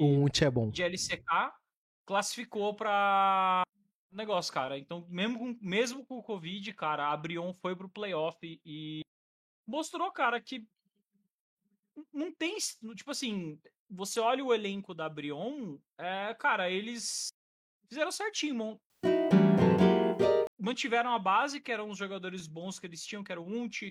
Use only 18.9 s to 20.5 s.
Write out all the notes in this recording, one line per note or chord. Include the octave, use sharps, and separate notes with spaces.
D#4 E4 F#4
E3 F#3 G3 A3 C#4 D4
G#2 C3 E3 F#3 G#3 A4
F#3 G#3 A#3 E4 F4 G4
G4 G#4 A#4 C5 D5 D#5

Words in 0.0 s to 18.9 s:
O Unt é bom. de LCK. Classificou pra negócio, cara. Então, mesmo com, mesmo com o Covid, cara, a Brion foi pro playoff e mostrou, cara, que não tem. Tipo assim, você olha o elenco da Brion, é, cara, eles fizeram certinho.